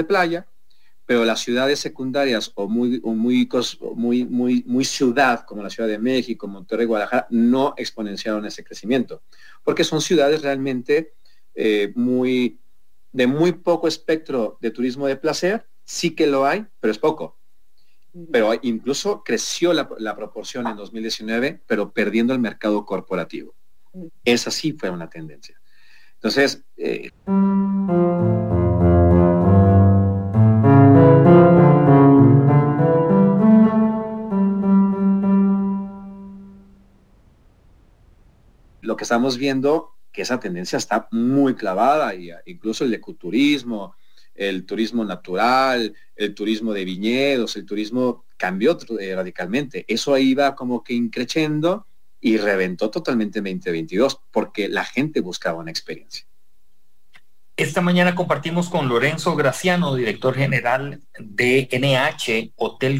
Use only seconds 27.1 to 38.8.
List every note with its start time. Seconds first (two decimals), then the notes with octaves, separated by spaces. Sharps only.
27.28 G3
27.89 F3
28.19 A2
28.50 F2
28.80 F2
29.11 F2
29.42 G2
30.34 A2
30.63 C#3
30.94 E3
31.25 F3
31.57 D3
31.86 C#3
32.17 A#2
32.48 D3
32.79 E3
33.09 G3
33.40 A3
34.31 G3
34.63 G3
34.92 G3
35.23 G3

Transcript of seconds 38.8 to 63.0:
lo que estamos viendo, que esa tendencia está muy clavada, y ah, incluso el ecoturismo, el turismo natural, el turismo de viñedos, el turismo cambió eh, radicalmente. Eso iba como que increciendo y reventó totalmente en 2022 porque la gente buscaba una experiencia. Esta mañana compartimos con Lorenzo Graciano, director general de NH Hotel